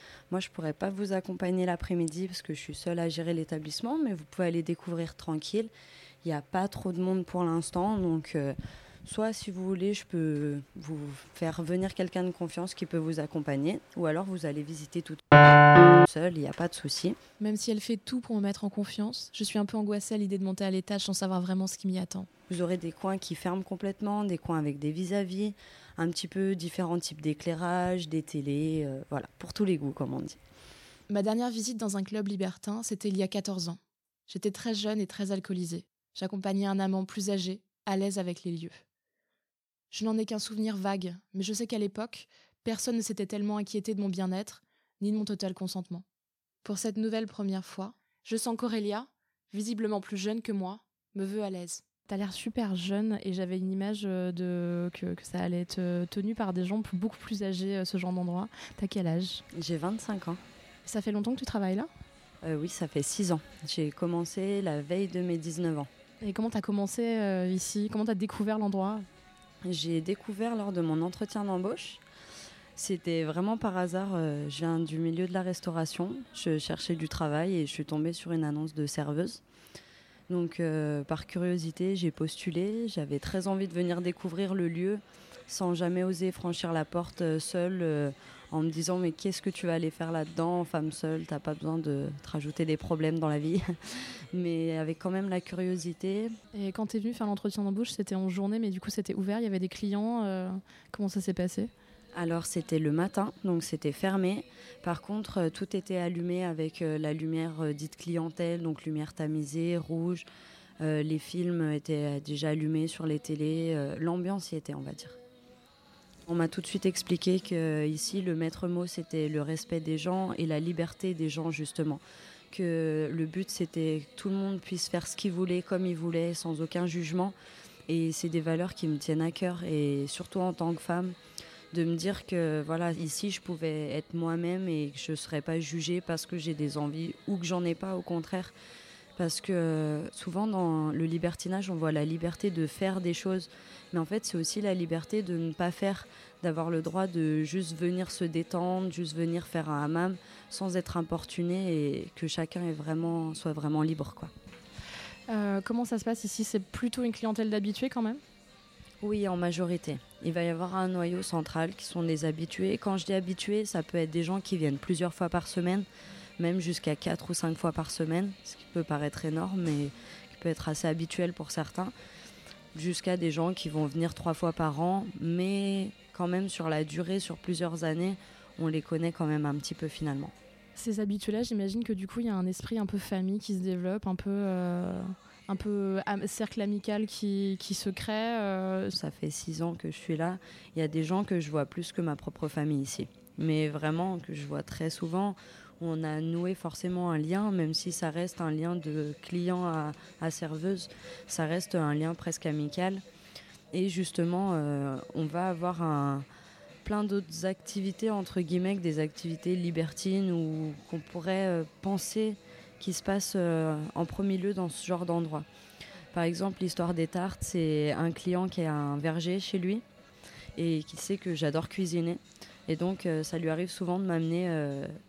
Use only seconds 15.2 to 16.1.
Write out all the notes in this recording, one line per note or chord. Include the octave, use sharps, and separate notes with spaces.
D3
F3